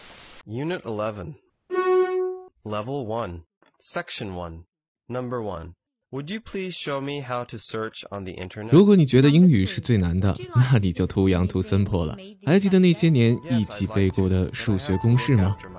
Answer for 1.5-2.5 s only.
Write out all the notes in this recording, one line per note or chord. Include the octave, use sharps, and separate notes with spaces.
F#4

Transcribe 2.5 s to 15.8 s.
Level One, Section One, Number One. Would you please show me how to search on the internet? 如果你觉得英语是最难的，那你就 too young too simple 了。还记得那些年一起背过的数学公式吗？